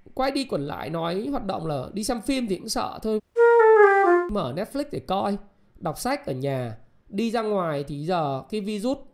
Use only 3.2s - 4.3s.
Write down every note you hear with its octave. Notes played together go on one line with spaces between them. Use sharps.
A#4
A4
G#4
G4
F4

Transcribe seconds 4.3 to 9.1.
mở Netflix để coi đọc sách ở nhà đi ra ngoài thì giờ cái virus